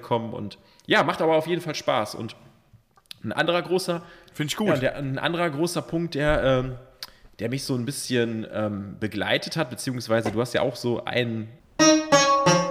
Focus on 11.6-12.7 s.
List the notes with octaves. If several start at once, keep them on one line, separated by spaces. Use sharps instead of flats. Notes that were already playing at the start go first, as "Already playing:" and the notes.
D#4
C#4
F3